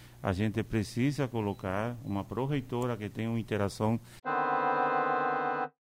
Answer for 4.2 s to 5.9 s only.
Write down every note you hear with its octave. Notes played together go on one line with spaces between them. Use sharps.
D3 D#3 B3 C4 B4 C5